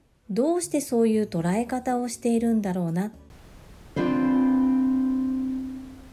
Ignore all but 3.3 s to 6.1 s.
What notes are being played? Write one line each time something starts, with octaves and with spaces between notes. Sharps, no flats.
C4 D4 F4 B4 C5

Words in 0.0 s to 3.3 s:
どうしてそういう捉え方をしているんだろうな？